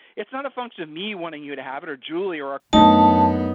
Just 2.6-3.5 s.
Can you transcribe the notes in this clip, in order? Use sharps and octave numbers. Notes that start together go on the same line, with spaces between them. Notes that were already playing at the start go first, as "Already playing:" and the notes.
F#2 A3 B3 D4 D#4 A5